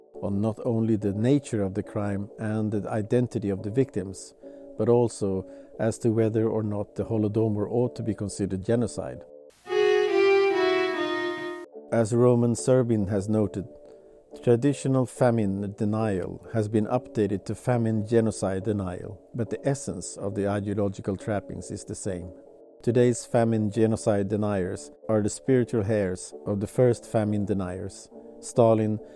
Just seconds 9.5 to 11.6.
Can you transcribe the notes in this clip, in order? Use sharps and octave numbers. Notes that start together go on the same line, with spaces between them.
F#4 G#4
F4 G4
E4 F#4
D#4 F4